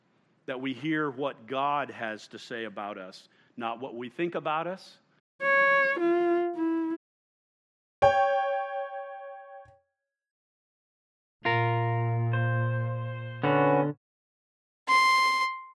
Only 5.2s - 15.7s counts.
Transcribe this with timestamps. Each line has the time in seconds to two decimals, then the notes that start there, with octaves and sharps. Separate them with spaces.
5.43 C#5
6.00 F4
6.55 E4
8.02 C#5 G5
11.45 A#2 F4 A#4
12.33 C5
13.44 D3 B3 C#4 F#4
14.89 C6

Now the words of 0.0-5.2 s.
that we hear what God has to say about us, not what we think about us,